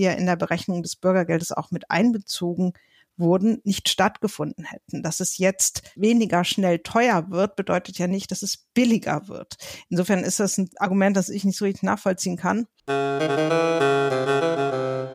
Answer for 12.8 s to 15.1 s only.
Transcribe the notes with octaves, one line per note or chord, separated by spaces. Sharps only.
C#3
D#3
C#3
D#3
E3
C#3
C3
C#3
E3
C#3
C3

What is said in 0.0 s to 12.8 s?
die ja in der Berechnung des Bürgergeldes auch mit einbezogen wurden, nicht stattgefunden hätten. Dass es jetzt weniger schnell teuer wird, bedeutet ja nicht, dass es billiger wird. Insofern ist das ein Argument, das ich nicht so richtig nachvollziehen kann.